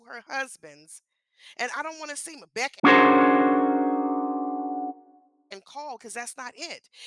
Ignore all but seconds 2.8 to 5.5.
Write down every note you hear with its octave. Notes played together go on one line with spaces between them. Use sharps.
C#4 D4 F#4 G#4 A#4 C5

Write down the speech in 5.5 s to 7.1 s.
and call because that's not it.